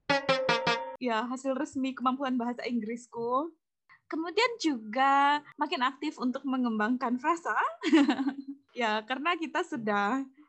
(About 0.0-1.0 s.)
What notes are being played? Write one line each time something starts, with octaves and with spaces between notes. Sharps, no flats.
C#4
C4
A#3
A#3